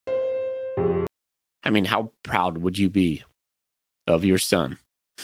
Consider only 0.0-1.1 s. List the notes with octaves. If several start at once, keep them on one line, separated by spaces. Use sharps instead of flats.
C5
F2 G4 G#4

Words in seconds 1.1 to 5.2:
I mean, how proud would you be of your son